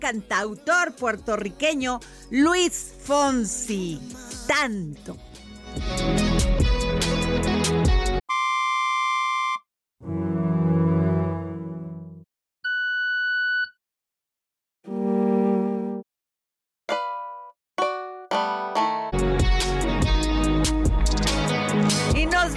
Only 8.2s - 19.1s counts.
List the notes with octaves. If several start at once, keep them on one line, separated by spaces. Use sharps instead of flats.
C6 D6
F#2 E3
F#6
G3 A#3
B4 D5 F5
F#4 D5
G3 A3 B3
D#3 A3 E4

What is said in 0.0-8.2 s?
cantautor puertorriqueño Luis Fonsi. Tanto.